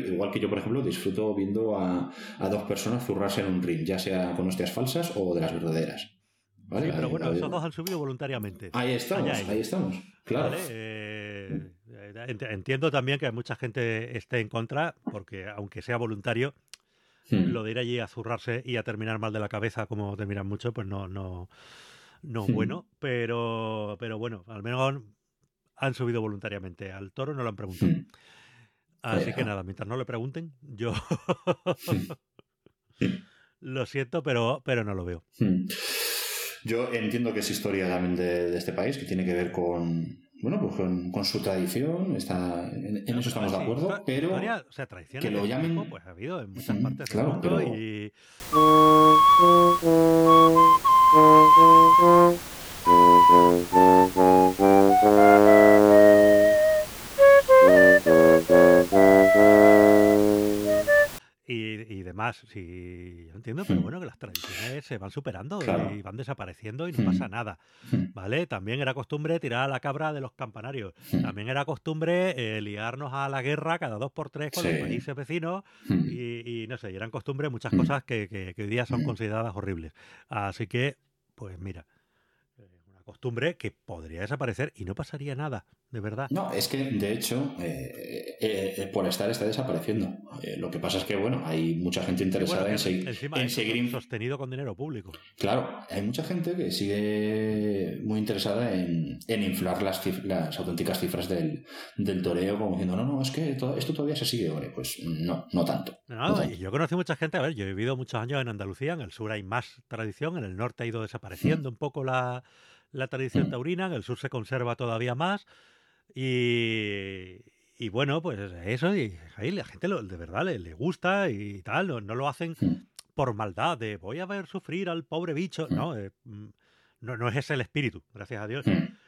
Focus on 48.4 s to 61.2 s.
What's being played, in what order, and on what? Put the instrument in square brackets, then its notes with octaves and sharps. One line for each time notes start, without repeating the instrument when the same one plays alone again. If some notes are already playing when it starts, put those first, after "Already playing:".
[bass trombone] D#3 [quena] C#6 D6
[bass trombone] F3
E3
[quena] C#6
C6
C#6
C6
[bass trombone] D#3
E3
F3
[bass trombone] F2 [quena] B5
[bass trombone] F2
[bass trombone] F#2 [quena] A5
[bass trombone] F#2 [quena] A5
[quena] G#5
[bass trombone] G2 [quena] G5
[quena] F#5
[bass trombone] G#2
[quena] F5
E5
D#5
C#5
C5
[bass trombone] F#2
[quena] D#5
D5
[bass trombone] E2 [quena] D5
[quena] C#5
[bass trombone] F2 [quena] C#5
[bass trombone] G2 [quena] F5
[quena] E5
[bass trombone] G#2
[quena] D#5
D5